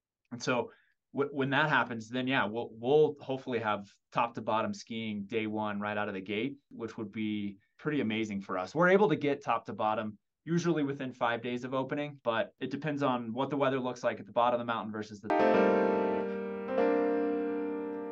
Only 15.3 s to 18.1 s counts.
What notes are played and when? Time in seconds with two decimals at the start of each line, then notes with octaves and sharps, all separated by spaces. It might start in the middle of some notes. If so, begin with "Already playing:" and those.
Already playing: D#4 F4 G4 A4
15.40 A3 C4
15.54 G3 A#3
16.68 C4
16.78 A#3 D4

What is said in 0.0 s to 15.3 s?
And so when that happens, then yeah, we'll we'll hopefully have top to bottom skiing day one right out of the gate, which would be pretty amazing for us. We're able to get top to bottom usually within five days of opening, but it depends on what the weather looks like at the bottom of the mountain versus the